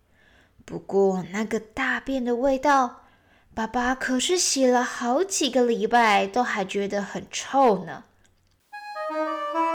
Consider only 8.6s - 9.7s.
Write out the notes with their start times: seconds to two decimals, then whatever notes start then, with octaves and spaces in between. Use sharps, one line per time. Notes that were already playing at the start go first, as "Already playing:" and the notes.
8.73 G#5
8.95 D#5
9.10 D#4
9.27 D5
9.54 E4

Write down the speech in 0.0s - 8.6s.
不过那个大便的味道，爸爸可是洗了好几个礼拜，都还觉得很臭呢。